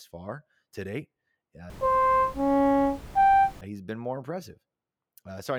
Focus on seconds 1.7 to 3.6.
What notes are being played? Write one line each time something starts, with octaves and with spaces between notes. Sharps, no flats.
C5
C#4
G5